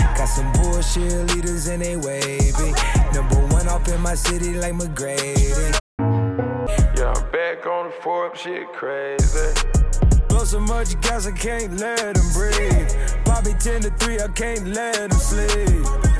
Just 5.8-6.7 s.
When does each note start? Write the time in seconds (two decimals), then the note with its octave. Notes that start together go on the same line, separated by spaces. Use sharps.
5.99 F#2 A2
6.39 B2 B3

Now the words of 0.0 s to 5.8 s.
Got some bullshit leaders and they wavy. Number one off in my city like McGrady.